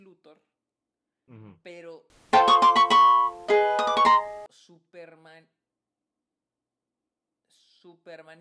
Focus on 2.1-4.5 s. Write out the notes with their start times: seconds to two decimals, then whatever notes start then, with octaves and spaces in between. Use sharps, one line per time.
2.33 F4 A4 C5 G5 A5
2.48 C#6 D#6
2.62 C6 D6
2.76 B5 C#6
2.90 B5 C#6
3.48 G#4 B4 D#5
3.79 D#6
3.87 D6
3.97 C#6
4.05 A#5 C6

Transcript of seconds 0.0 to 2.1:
Luthor, pero